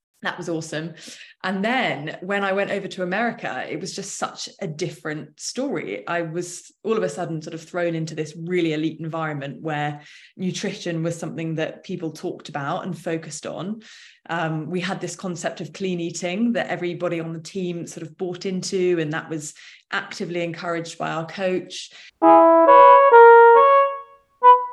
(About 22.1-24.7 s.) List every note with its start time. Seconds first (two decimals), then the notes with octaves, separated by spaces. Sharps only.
22.23 E4 G#4
22.67 B4 C#5
23.12 A#4
23.56 C#5
24.43 B4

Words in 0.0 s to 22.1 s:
that was awesome. And then when I went over to America, it was just such a different story. I was all of a sudden sort of thrown into this really elite environment where nutrition was something that people talked about and focused on. Um, we had this concept of clean eating that everybody on the team sort of bought into, and that was actively encouraged by our coach.